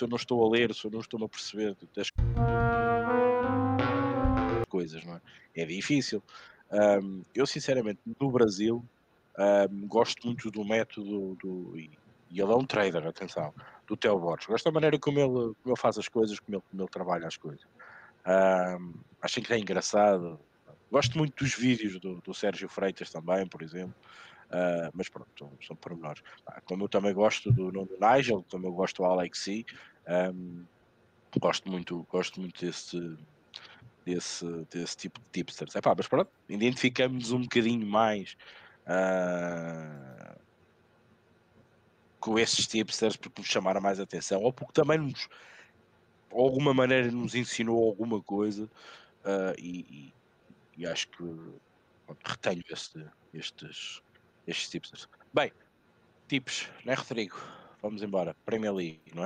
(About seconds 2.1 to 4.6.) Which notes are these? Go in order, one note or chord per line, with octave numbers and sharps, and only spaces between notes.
A#2
B2 A#3
A#2
A#2
A2
B3
G#2 C4
B2 C#4
C4
G#2
A2
A#2